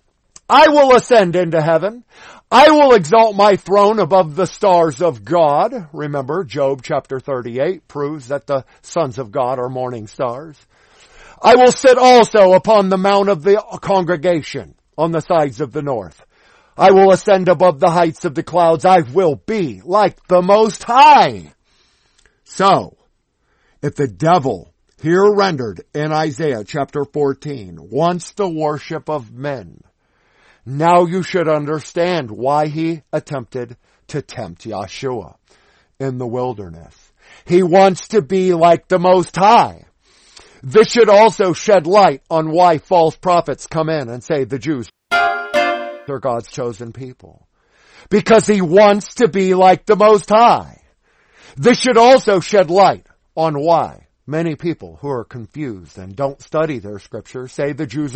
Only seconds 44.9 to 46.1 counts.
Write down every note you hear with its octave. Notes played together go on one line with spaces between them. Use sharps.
F4 G#4 D5 G5
D4 F4 C5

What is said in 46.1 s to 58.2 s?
are God's chosen people. Because he wants to be like the Most High. This should also shed light on why many people who are confused and don't study their scripture say the Jews